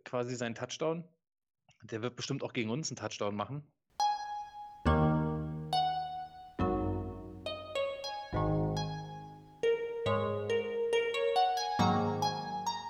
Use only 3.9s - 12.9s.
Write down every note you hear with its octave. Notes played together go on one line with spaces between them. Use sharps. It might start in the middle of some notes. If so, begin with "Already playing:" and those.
G#5
D#2 D#3 A#3
F#5
G#1 F#2 F#3
D#5
C#5
G#5
G#1 G#2 D#3
G#5
A#4
G#2 G#3 C#5
A#4
A#4
C#5
F#5
G#5
G#2 D#3 F#3 A#3 A#5
G#5
A#5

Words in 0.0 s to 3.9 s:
quasi seinen Touchdown. Der wird bestimmt auch gegen uns einen Touchdown machen.